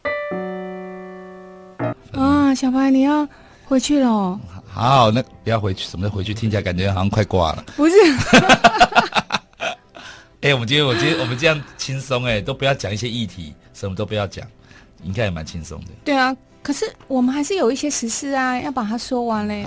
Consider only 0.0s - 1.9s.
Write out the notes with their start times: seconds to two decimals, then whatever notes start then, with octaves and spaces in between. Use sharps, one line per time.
0.05 D5 B6
0.31 F#3
1.79 A#1 D#5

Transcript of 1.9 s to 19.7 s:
啊，小白，你要回去了哦。好，那不要回去，什么时候回去？听起来感觉好像快挂了。不是。哎、欸，我们今天，我今天，我们这样轻松，哎，都不要讲一些议题，什么都不要讲，应该也蛮轻松的。对啊，可是我们还是有一些实事啊，要把它说完嘞。